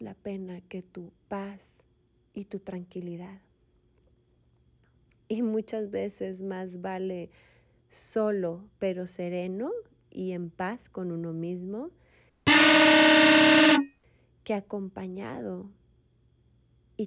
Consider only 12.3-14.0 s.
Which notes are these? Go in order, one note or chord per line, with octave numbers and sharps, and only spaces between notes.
D4 D#4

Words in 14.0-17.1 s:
que acompañado y